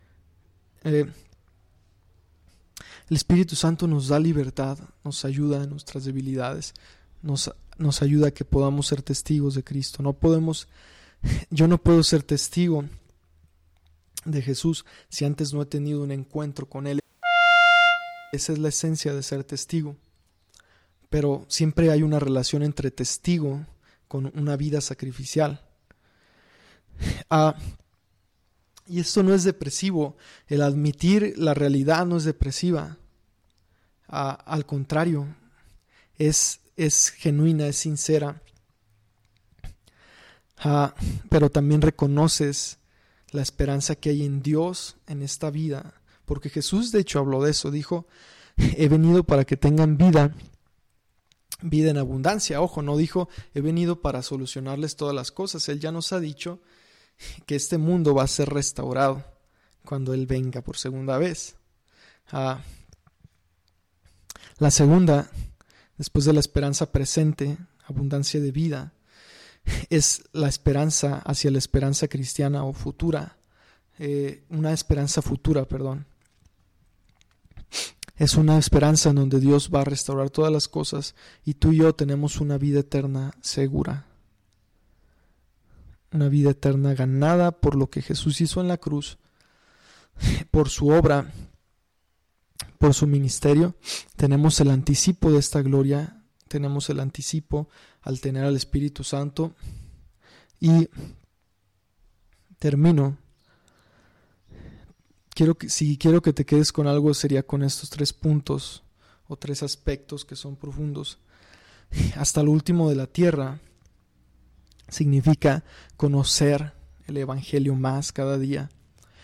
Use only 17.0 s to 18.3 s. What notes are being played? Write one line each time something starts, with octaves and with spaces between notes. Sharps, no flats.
F5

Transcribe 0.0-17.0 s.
Eh, el Espíritu Santo nos da libertad, nos ayuda en nuestras debilidades, nos, nos ayuda a que podamos ser testigos de Cristo. No podemos, yo no puedo ser testigo de Jesús si antes no he tenido un encuentro con Él.